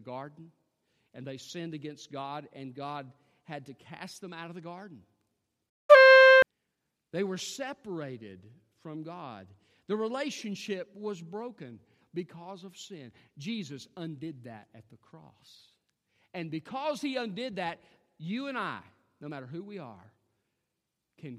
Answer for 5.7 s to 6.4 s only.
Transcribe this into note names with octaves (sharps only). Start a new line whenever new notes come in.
D5
C5